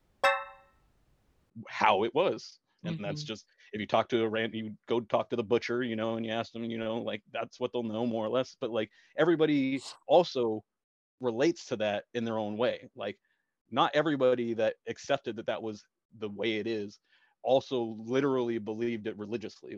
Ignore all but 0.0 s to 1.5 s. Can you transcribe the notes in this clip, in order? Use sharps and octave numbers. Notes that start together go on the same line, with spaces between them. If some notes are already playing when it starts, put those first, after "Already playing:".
C#5 G5 A5 C6 E6 A#6